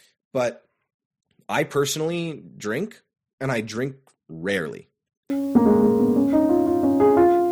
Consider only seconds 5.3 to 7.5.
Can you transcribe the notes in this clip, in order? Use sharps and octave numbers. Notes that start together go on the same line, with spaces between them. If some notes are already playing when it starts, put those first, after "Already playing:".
Already playing: C#4
A#3
G#3
G#3
B3
C#4
D#4
F4
F4
C#4
G#4
F4